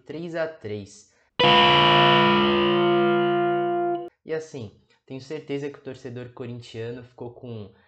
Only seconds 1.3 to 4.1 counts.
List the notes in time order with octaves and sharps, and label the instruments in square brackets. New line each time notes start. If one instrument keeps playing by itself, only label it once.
[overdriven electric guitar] F4 B4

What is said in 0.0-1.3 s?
3 a 3.